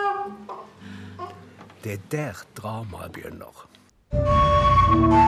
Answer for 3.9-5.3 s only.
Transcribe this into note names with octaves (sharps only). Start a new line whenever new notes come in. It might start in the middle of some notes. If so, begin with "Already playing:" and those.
B1 F#2 C3 D5
F#1 D2 A2 C#6
C2 F2 D#3
A#1 F#2 B2
D2 A2 A#3 E4
A5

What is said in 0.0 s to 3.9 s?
Det er der dramaet begynner.